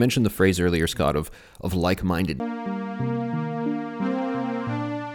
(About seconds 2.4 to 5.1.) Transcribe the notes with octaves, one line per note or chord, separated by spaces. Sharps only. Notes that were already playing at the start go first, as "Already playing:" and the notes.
Already playing: A#3 D4
G3
C3
D#3
D4
G3 C4
C3
A#2 D4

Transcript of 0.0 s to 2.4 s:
mentioned the phrase earlier, Scott, of of like-minded